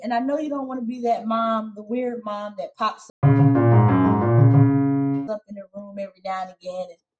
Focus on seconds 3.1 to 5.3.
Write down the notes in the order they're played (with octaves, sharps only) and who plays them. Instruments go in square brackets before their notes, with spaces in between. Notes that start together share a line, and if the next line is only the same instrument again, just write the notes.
[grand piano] C#3
C#3
A#2
G#2
F#2
G#2
A#2
C#3
C#3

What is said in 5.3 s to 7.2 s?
up in the room every now and again and